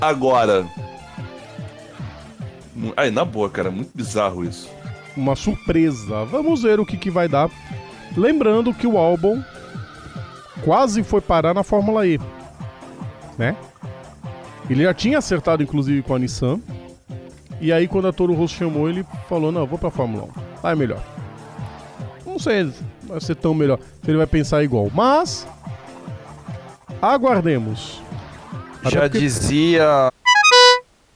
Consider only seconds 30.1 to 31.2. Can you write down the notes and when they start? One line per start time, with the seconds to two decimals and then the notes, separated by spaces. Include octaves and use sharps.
30.27 B5
30.35 G#5
30.43 D#6
30.52 B4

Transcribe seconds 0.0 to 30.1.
Agora. Aí, na boa, cara, muito bizarro isso. Uma surpresa. Vamos ver o que, que vai dar. Lembrando que o álbum quase foi parar na Fórmula E, né? Ele já tinha acertado inclusive com a Nissan. E aí quando a Toro Rosso chamou, ele falou: "Não, vou para Fórmula 1. Lá é melhor". Não sei se vai ser tão melhor, se ele vai pensar igual, mas aguardemos. Já porque... dizia